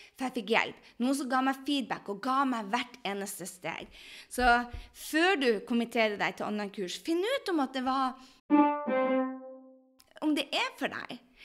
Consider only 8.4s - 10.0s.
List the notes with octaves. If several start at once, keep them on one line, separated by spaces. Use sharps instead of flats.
D4
C4